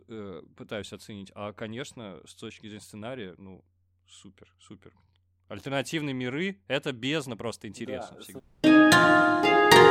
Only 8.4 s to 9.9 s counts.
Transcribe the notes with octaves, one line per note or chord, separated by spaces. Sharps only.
D#4 G#5
F4
G#4 F5
F4 F#4 G#4 A#4 A#5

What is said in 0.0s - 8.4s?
э, пытаюсь оценить. А, конечно, с точки зрения сценария, ну, супер, супер. Альтернативные миры— это бездна просто интересно да, всегда.